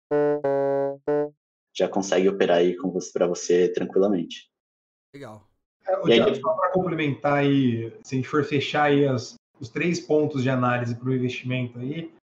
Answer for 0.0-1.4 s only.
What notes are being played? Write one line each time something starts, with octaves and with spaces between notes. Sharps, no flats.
D3
C#3
D3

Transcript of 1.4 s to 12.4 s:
já consegue operar aí com você para você tranquilamente. Legal. É, o aí, só para complementar aí, se a gente for fechar aí as, os três pontos de análise para o investimento aí,